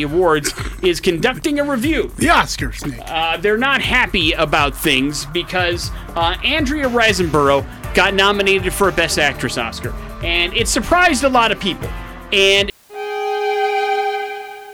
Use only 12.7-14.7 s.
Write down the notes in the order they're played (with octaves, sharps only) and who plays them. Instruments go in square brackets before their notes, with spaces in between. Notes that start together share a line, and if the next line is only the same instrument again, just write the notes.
[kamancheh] G#4 G5